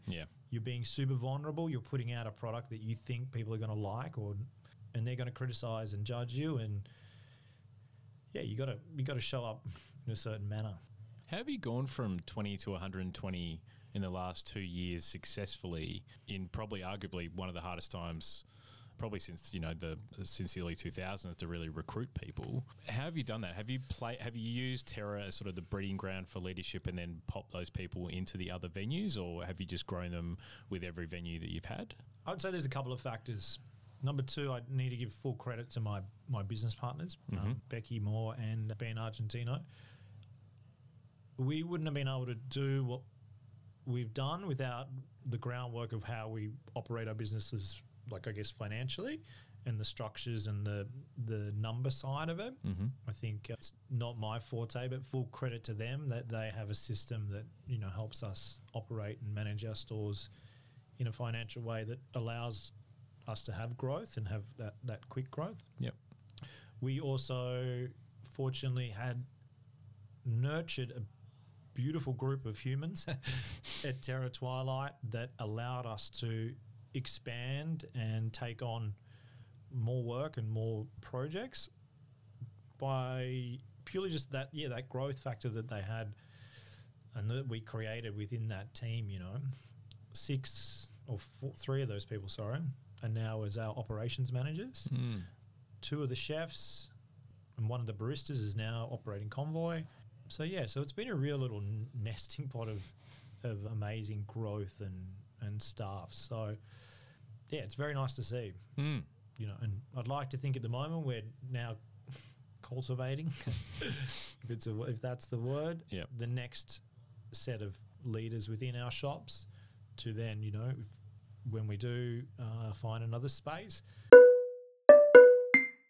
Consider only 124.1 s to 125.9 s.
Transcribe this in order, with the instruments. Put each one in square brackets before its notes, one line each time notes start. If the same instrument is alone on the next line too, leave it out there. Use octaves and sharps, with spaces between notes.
[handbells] B4
D5
B4
C7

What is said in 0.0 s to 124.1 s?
Yeah. You're being super vulnerable. You're putting out a product that you think people are going to like, or and they're going to criticize and judge you. And yeah, you got to you got to show up in a certain manner. How have you gone from 20 to 120 in the last two years successfully in probably arguably one of the hardest times probably since you know the since the early 2000s to really recruit people how have you done that have you play have you used terror as sort of the breeding ground for leadership and then pop those people into the other venues or have you just grown them with every venue that you've had I would say there's a couple of factors. Number two, I need to give full credit to my my business partners, um, Becky Moore and Ben Argentino. We wouldn't have been able to do what we've done without the groundwork of how we operate our businesses, like I guess financially, and the structures and the the number side of it. mm-hmm. I think it's not my forte, but full credit to them that they have a system that you know helps us operate and manage our stores in a financial way that allows us to have growth and have that, that quick growth. yep We also fortunately had nurtured a beautiful group of humans at Terror Twilight that allowed us to expand and take on more work and more projects by purely just that yeah that growth factor that they had and that we created within that team you know. Six or four, three of those people sorry are now as our operations managers. Mm. two of the chefs and one of the baristas is now operating convoy so yeah so it's been a real little nesting pot of of amazing growth and and staff so yeah it's very nice to see Mm. you know and i'd like to think at the moment we're now cultivating if it's a, if that's the word Yep. the next set of leaders within our shops to then you know if, when we do uh, find another space